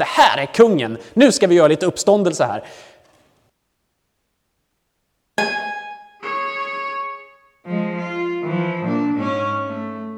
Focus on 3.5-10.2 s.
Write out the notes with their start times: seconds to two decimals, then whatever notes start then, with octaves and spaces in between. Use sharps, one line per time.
5.38 G#5
6.21 G#4 C#5
7.66 F3 G#3
7.97 F4
8.43 E3 F3
8.85 A#2 D4
9.16 G#2 C#4
9.66 A3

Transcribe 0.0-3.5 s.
det här är kungen, nu ska vi göra lite uppståndelse här.